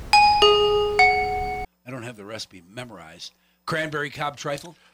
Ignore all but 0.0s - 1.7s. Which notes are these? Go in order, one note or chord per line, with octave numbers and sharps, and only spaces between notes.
G#5
G#4
F#5